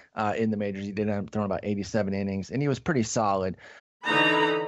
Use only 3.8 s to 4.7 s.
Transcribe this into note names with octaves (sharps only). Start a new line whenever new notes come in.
D3 E3 D#4 A#5 B5